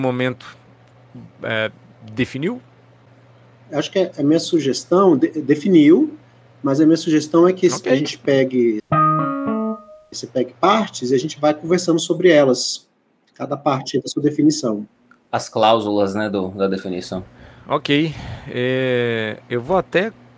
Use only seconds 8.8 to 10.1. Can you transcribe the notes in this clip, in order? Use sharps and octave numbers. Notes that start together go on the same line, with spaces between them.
D#3 D#5
C#4
A3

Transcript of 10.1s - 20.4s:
você pegue partes e a gente vai conversando sobre elas, cada parte da sua definição as cláusulas né, do, da definição. Ok. É, eu vou até